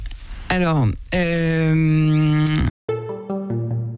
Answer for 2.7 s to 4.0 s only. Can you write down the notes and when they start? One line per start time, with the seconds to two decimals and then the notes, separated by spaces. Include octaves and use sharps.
2.88 A#2 A4
3.09 G3
3.30 G3
3.50 A#2
3.71 A#2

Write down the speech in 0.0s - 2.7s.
Alors, euh,